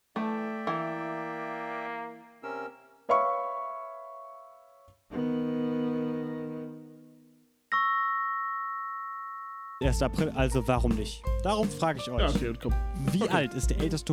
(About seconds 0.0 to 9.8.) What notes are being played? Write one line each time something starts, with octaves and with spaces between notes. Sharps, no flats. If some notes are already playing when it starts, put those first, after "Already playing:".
E3 A3 D5 E5 G5
E3 A#3
C3 C#4 A#4 E6
B4 C#5 E5 F5 B5 C#6
D#3 B3
C#6 E6 A#6